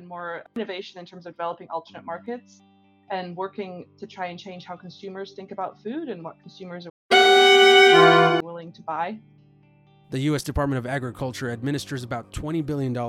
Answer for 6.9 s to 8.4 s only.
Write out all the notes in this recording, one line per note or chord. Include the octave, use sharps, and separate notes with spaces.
G4 F#5
E3 F4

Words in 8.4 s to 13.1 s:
willing to buy. The U.S. Department of Agriculture administers about $20 billion